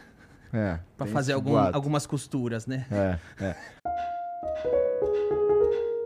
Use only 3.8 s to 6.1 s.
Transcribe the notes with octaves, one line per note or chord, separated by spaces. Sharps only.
F5
D#5
B4
C#5
G#4
G#4
G#4
A#4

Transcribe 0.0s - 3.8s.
É. Tem fazer algum- algumas costuras, né? É, é.